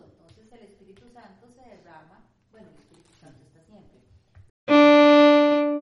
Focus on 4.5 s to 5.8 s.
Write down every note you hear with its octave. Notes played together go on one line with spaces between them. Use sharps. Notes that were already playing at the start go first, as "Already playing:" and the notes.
D4